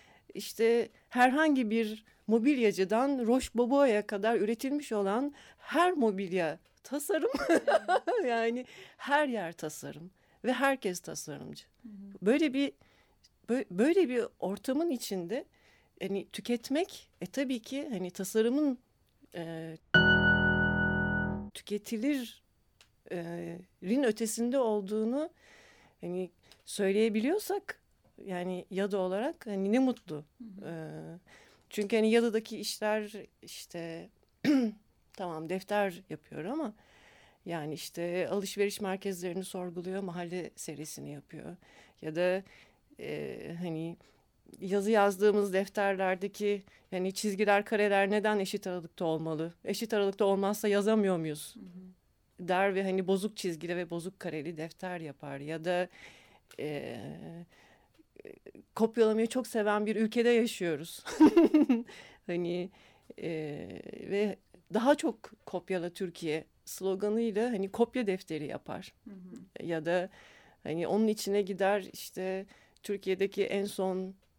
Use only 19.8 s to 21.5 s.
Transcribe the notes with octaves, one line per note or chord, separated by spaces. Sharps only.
E1 F#6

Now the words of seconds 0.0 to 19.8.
işte herhangi bir mobilyacıdan Roche kadar üretilmiş olan her mobilya tasarım yani her yer tasarım ve herkes tasarımcı. Böyle bir bö- böyle bir ortamın içinde hani tüketmek e tabii ki hani tasarımın e,